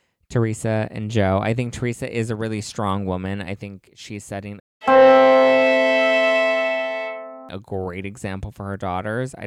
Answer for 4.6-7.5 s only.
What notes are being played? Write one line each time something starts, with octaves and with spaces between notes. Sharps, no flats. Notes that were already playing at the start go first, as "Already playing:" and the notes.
C4 A4 E5